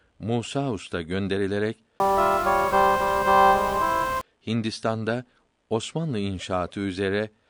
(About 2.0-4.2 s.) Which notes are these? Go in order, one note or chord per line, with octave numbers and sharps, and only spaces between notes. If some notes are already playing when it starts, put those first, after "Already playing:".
Already playing: G3
F4 E5
G3 C#5
G3 C5
G3
G3
G#3
E4